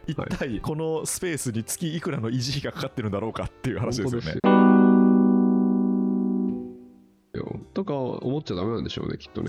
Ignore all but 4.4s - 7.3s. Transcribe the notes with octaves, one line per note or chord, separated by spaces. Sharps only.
G3 B3 D#4 F#4 G4 B4